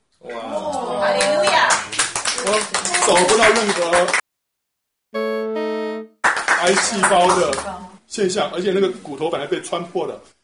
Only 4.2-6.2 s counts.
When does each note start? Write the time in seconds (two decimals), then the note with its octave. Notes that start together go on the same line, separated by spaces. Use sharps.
5.15 A3 C#5
5.55 D#4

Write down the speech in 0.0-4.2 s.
哇！哈利路亚！我找不到任何